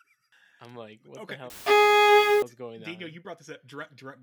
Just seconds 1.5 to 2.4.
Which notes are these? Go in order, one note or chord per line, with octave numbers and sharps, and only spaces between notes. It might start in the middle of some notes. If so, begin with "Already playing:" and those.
G#4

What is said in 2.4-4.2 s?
is going on? Dino, you brought this up. Drunk, drunk